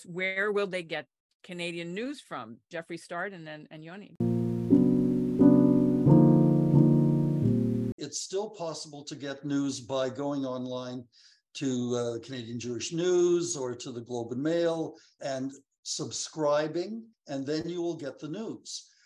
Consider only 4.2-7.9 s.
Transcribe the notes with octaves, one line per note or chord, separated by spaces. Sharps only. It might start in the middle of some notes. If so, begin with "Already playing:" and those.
Already playing: A#2 F3 A#3
C#3 F#3 B3 D4
C#3 F#3 B3 D4
D3 F3 A#3 D#4
D3 F3 A#3 D#4
A#2 G3 C4